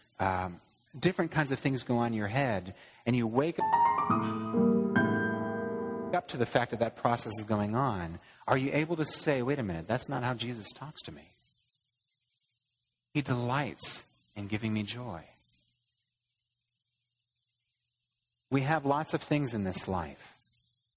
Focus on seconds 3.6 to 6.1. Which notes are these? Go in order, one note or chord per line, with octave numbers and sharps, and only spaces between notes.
A5
A#5
C6
D6
A2 D#6
G3 A#3
A2 G6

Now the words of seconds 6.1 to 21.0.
up to the fact that that process is going on, are you able to say, wait a minute, that's not how Jesus talks to me? He delights in giving me joy. We have lots of things in this life